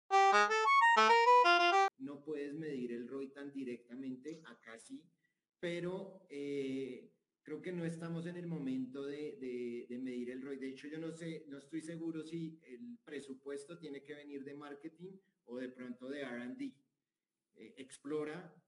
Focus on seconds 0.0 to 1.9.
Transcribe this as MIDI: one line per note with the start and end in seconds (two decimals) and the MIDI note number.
0.12 0.32 67
0.32 0.43 56
0.50 0.62 69
0.66 0.80 85
0.82 0.93 82
0.97 1.07 57
1.09 1.26 70
1.26 1.44 71
1.44 1.55 65
1.59 1.72 65
1.72 1.85 67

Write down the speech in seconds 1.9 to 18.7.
no puedes medir el ROI tan directamente, acá sí, pero eh, creo que no estamos en el momento de, medir el ROI. De hecho, yo no sé, no estoy seguro si el presupuesto tiene que venir de marketing o de pronto de RD. Eh, explora,